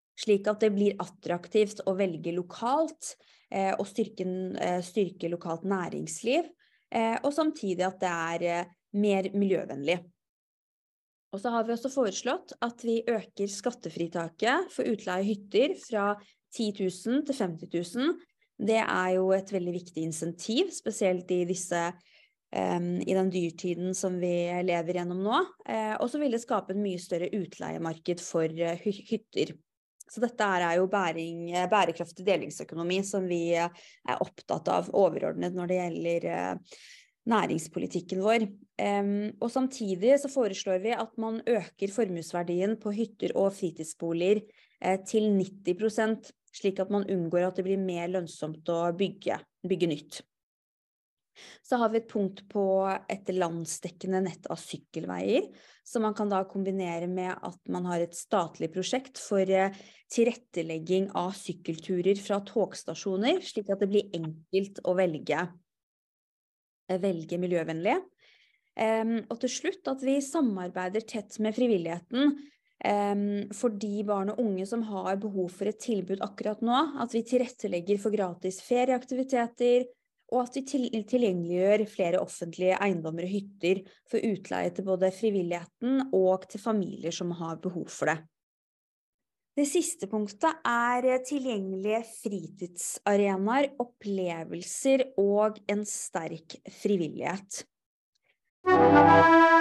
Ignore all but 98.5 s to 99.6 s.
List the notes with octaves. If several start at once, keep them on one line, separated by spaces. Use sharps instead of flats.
G2 E3 F#4
B3
D4
E4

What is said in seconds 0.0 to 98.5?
Slik at det blir attraktivt å velge lokalt eh, og styrke, eh, styrke, lokalt næringsliv, eh, og samtidig at det er eh, mer miljøvennlig. Og så har vi også foreslått at vi øker skattefritaket for utleie hytter fra 10 000 til 50 000. Det er jo et veldig viktig insentiv, spesielt i disse um, i den dyrtiden som vi lever gjennom nå. Uh, og så vil det skape en mye større utleiemarked for uh, hytter. Så dette er jo bæring, bærekraftig delingsøkonomi som vi er opptatt av overordnet når det gjelder uh, næringspolitikken vår. og samtidig så foreslår vi at man øker formuesverdien på hytter og fritidsboliger eh, til 90% slik at man unngår at det blir mer lønnsomt å bygge, bygge nytt. Så har vi et punkt på et landsdekkende nett av sykkelveier, som man kan da kombinere med at man har et statlig prosjekt for eh, tilrettelegging av sykkelturer fra togstasjoner, slik at det blir enkelt å velge velge miljøvennlig. og til slutt at vi samarbeider tett med frivilligheten for de barn og unge som har behov for et tilbud akkurat nå. At vi tilrettelegger for gratis ferieaktiviteter, og at vi tilgjengeliggjør flere offentlige eiendommer og hytter for utleie til både frivilligheten og til familier som har behov for det. Det siste punktet er tilgjengelige fritidsarenaer, opplevelser og en sterk frivillighet.